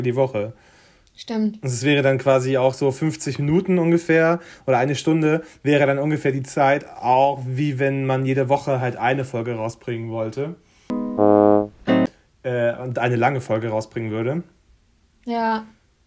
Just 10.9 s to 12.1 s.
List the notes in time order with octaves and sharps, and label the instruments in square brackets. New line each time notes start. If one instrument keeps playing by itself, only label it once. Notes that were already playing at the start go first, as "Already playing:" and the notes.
Already playing: [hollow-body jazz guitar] G#3 B3 D#4
[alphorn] G#2
[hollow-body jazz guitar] A2 F#3 A3 C4 D#4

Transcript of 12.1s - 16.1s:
äh, und eine lange Folge rausbringen würde. Ja.